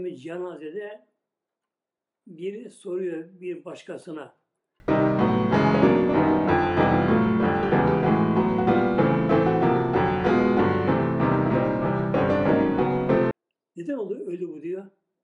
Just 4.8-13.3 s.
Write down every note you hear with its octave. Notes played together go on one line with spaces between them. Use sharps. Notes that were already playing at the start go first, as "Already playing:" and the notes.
C3 D#3 G3 D#4
A2 F#3 B3
F#2 C#3 E3 G#3
C#4
B2 F#3 A#3 D4
D4
F#2 D#3 G3 B3 D#4
F2 D3 F3
F2 C3 E3 G3 B3 D#4
F4
A2 F#3 A3 F4
F2 D3 G3
G4
E2 C#3 E3 G#3 B3 F#4
G4
A2 E3 G#3 F#4
A2 F#3 B3
F#4
A#2 G3 B3 F4
C#3 E3 A3 C4
A2 E3 A3 C4 E4
F#4
C3 F3 A#3 F#4
F2 D3 F#3
B2 G#3 B3 F4
G2 D3 F#3
C3 E3 A3 C4
E2 C3 D#3 G3
E4
A#2 G3 C4 D#4
C3 E3 G3
G2 D3 G3 C4 C#4
D4
G#2 D#3 F#3 A#3 C#4
C#3 F#3 B3
C3 F3 A3 C4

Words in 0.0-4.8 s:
bir cenazede biri soruyor bir başkasına.